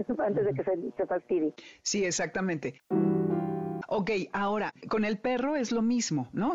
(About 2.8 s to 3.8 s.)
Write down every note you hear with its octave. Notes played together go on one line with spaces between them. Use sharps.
G2 E3 G3 F#4
F4 G4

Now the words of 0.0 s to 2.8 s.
antes de que se, se fastidie. Sí, exactamente.